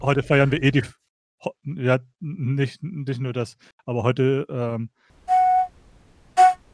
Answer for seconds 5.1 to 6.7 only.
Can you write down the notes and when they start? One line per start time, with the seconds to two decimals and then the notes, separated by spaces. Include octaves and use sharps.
5.29 F#5
6.38 F#5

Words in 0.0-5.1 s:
Heute feiern wir eh die. Ja, nicht, nicht nur das, aber heute ähm,